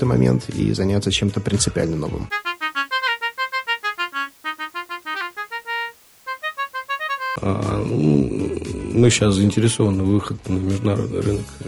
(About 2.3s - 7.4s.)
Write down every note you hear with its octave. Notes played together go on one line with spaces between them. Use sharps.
G#4
F4
D#4
C#4
C5
C5
A#4
A#4
C5
C5
A#4
G#4
F4
C#4
D#4
D#4
F4
F4
D#4
G4
F4
G#4
A#4
A#4
C5
D#5
C#5
C5
C#5
D#5
C#5
C5